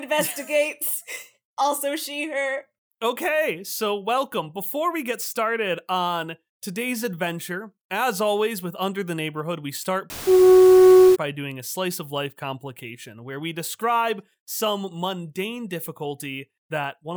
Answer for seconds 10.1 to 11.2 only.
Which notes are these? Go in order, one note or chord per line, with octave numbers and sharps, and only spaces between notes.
F#4